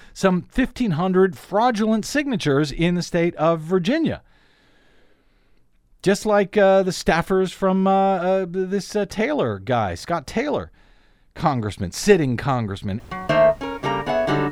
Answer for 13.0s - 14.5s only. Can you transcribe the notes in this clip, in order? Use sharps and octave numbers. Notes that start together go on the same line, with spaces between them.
F#3
D#3 A3 A#3 D#4 C5 E5
C#4 A#4
C#3 G3 A#3 G4 A#5
B3 G#4 C#5 E5 F#5
D3 F#3 G3 D#4 G4 A4